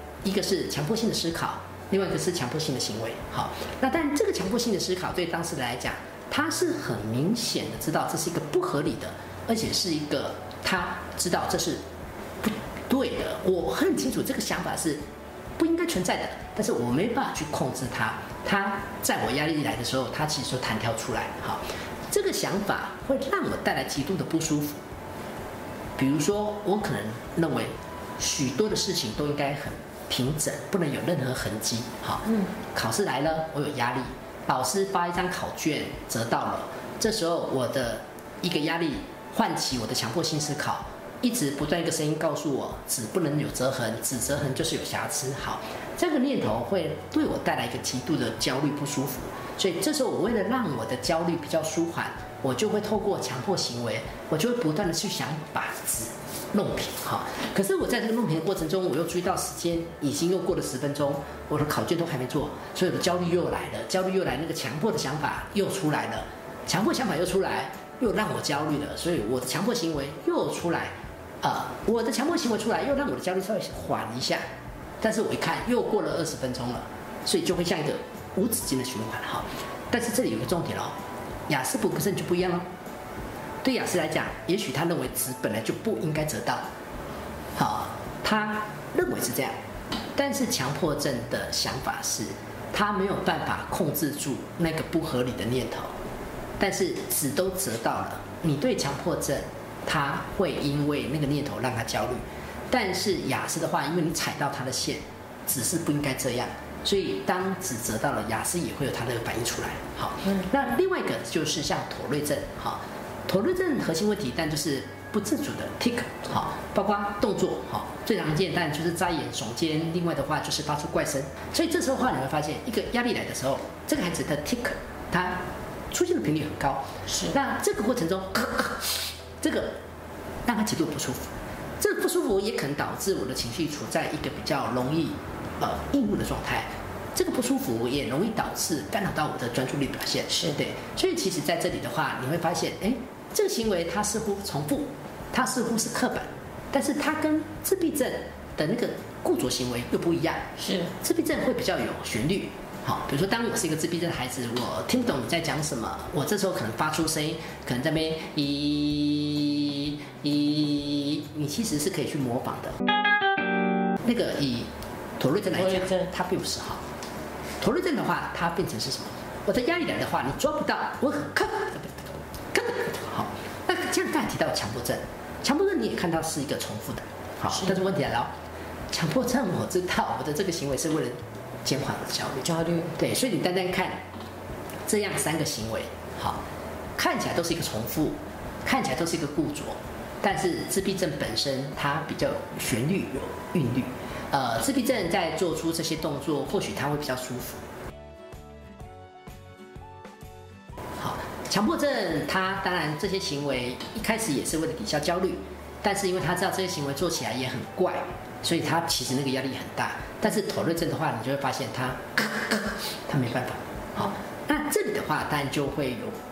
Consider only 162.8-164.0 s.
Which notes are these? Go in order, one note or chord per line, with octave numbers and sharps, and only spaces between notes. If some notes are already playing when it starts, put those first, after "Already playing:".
Already playing: G3 B3 D4
G#4 G#5
G#4 G#5
G4 G5
F#3 A#3 D4 G4 G5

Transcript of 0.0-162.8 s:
一个是强迫性的思考，另外一个是强迫性的行为，好。那但这个强迫性的思考对当事人来讲，他是很明显的知道这是一个不合理的，而且是一个他知道这是不对的。我很清楚这个想法是不应该存在的，但是我没办法去控制他。他在我压力来的时候，他其实就弹跳出来。好，这个想法会让我带来极度的不舒服。比如说，我可能认为许多的事情都应该很平整，不能有任何痕迹。好，嗯，考试来了，我有压力。老师发一张考卷折到了，这时候我的一个压力唤起我的强迫性思考，一直不断一个声音告诉我：纸不能有折痕，纸折痕就是有瑕疵。好，这个念头会对我带来一个极度的焦虑不舒服，所以这时候我为了让我的焦虑比较舒缓，我就会透过强迫行为，我就会不断的去想把纸。弄平哈，可是我在这个弄平的过程中，我又注意到时间已经又过了十分钟，我的考卷都还没做，所以我的焦虑又来了，焦虑又来，那个强迫的想法又出来了，强迫想法又出来，又让我焦虑了，所以我的强迫行为又出来，啊，我的强迫行为出来又让我的焦虑稍微缓一下，但是我一看又过了二十分钟了，所以就会像一个无止境的循环哈。但是这里有个重点哦，雅思伯格症就不一样了。对雅思来讲，也许他认为纸本来就不应该折到，好，他认为是这样。但是强迫症的想法是，他没有办法控制住那个不合理的念头。但是纸都折到了，你对强迫症，他会因为那个念头让他焦虑。但是雅思的话，因为你踩到他的线，纸是不应该这样，所以当纸折到了，雅思也会有他的反应出来。好，那另外一个就是像妥瑞症，好。妥瑞症核心问题，但就是 不自主的 tick 好，包括动作好，最常见但就是眨眼、耸肩，另外的话就是发出怪声。所以这时候的话，你会发现一个压力来的时候，这个孩子的 tick 他出现的频率很高。是。那这个过程中，这个让他极度不舒服，这个不舒服也可能导致我的情绪处在一个比较容易呃应付的状态。这个不舒服也容易导致干扰到我的专注力表现。是对。所以其实在这里的话，你会发现，哎。这个行为它似乎重复，它似乎是刻板，但是它跟自闭症的那个固着行为又不一样。是自闭症会比较有旋律，好，比如说当我是一个自闭症的孩子，我听不懂你在讲什么，我这时候可能发出声音，可能在那边咦咦，你其实是可以去模仿的。